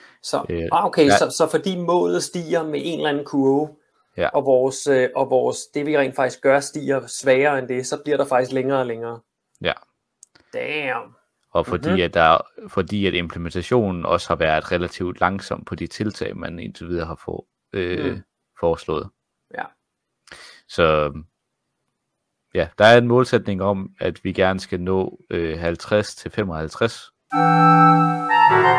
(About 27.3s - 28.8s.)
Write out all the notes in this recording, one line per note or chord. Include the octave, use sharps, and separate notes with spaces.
E3 D4 F#5 G5 E6
A5 A#5
A2 D3 D#3 G3 E4 F#4
C5 F#5 A5 A#5 C6